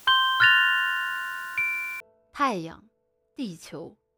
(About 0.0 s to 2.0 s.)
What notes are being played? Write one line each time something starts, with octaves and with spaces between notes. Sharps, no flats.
C6 G6 G7
F6 F#6 A6 A#6 F7
D7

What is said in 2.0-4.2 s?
太阳、地球